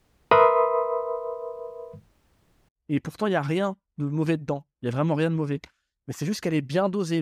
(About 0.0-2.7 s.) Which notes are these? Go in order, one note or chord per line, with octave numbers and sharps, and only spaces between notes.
A#4 B4 E5 B5 C6 D#6